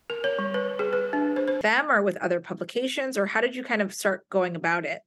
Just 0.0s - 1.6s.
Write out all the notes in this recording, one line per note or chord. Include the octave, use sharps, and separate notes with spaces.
A#4
C#5
G3
B4
G#4
B4
D4
C5
C5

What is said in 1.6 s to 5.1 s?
them or with other publications? Or how did you kind of start going about it?